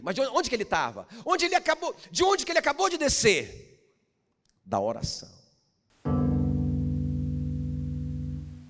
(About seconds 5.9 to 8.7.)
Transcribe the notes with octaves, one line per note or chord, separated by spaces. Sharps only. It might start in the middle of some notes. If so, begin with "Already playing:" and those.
C2 F2 D3 B3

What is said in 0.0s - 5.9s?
Mas de onde que ele estava? Onde ele acabou? De onde que ele acabou de descer? Da oração.